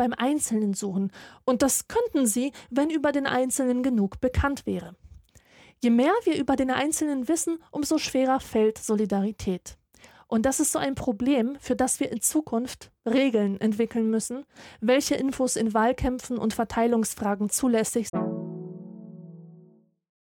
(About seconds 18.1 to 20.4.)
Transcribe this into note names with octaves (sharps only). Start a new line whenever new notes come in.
E3 F#3 A3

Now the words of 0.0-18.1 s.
beim Einzelnen suchen, und das könnten sie, wenn über den Einzelnen genug bekannt wäre. Je mehr wir über den Einzelnen wissen, umso schwerer fällt Solidarität. Und das ist so ein Problem, für das wir in Zukunft Regeln entwickeln müssen, welche Infos in Wahlkämpfen und Verteilungsfragen zulässig